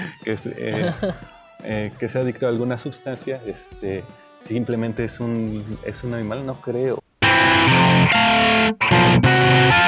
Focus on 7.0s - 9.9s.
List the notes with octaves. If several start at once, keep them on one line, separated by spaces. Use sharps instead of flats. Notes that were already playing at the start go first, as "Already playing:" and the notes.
E3 C4
F2 C3
A3 F5
B1 F3
C3 F#4
F4 A4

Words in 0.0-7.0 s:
que, eh, eh, que sea adicto a alguna sustancia, este, simplemente es un, es un animal, no creo.